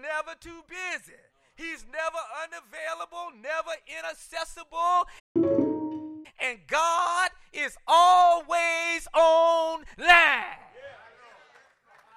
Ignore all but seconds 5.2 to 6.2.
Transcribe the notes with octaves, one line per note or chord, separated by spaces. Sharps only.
E4
C#5
A4
D#4